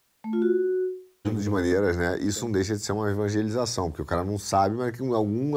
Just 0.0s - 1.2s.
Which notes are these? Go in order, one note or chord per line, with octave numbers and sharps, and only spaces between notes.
A3
F4
F#4